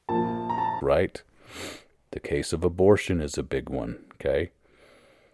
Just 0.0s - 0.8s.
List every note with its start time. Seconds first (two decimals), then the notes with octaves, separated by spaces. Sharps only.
0.09 A#1 A#2 F3 A#3 A5
0.50 A#5
0.58 A5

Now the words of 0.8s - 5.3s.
right? The case of abortion is a big one, okay?